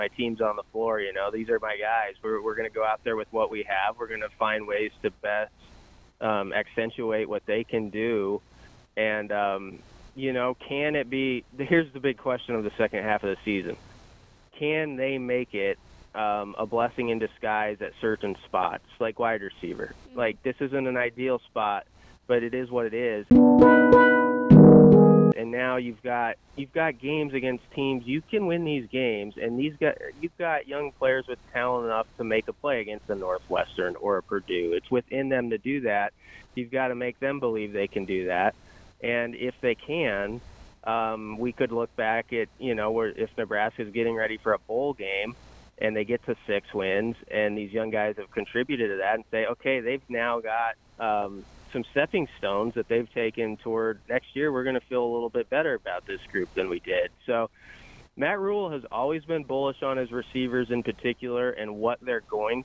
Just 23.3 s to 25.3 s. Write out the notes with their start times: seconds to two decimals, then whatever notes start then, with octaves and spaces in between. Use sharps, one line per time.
23.31 B3 D4
23.59 D#4 B4
23.93 B4
24.50 D#3 G3 G#3 B3
24.92 G#4